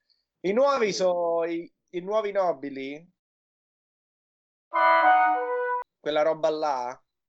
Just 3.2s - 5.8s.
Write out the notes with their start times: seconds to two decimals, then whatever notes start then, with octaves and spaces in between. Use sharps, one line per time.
4.74 E4 D5 D#5 F#5 B5 C6
5.03 D#4 F#5
5.37 B4